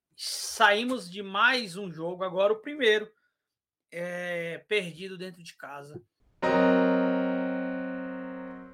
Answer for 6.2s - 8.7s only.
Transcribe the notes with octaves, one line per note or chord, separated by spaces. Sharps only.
F#3 C4 A#4 D#5